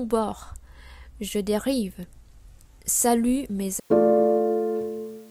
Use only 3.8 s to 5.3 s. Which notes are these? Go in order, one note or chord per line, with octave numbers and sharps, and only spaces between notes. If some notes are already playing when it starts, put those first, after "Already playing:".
A3 F4 D5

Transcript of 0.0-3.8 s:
bord. Je dérive. Salut mes